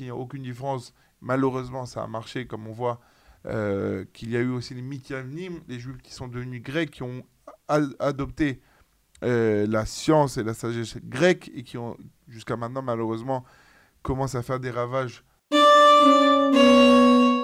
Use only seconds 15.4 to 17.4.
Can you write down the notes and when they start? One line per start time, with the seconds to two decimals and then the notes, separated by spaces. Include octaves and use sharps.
15.52 D4 D5
16.02 C#4
16.53 B3 C#5